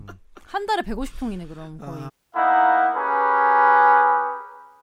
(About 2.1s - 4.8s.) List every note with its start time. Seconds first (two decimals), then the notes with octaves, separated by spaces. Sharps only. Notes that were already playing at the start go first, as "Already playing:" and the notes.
2.35 A#3 B3 D#4 E4 F5 F#5
2.96 C#4 G4 G#4 A#4 B4